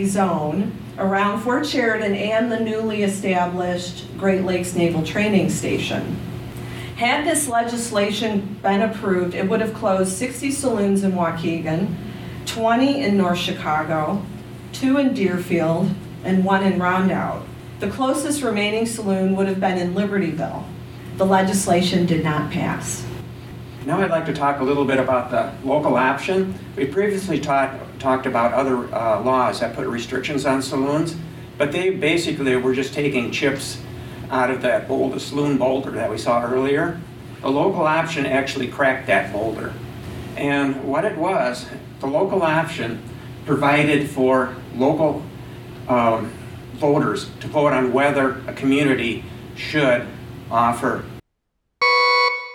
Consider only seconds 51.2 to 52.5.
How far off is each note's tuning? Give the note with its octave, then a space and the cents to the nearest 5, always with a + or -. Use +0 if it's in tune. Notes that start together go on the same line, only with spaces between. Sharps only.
B4 +0 C#6 +0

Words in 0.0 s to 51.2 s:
zone around Fort Sheridan and the newly established Great Lakes Naval Training Station. Had this legislation been approved, it would have closed 60 saloons in Waukegan, 20 in North Chicago, two in Deerfield, and one in Rondout. The closest remaining saloon would have been in Libertyville. The legislation did not pass. Now I'd like to talk a little bit about the local option. We previously taught, talked about other uh, laws that put restrictions on saloons, but they basically were just taking chips out of that boulder, saloon boulder that we saw earlier. The local option actually cracked that boulder. And what it was, the local option provided for local um, voters to vote on whether a community should offer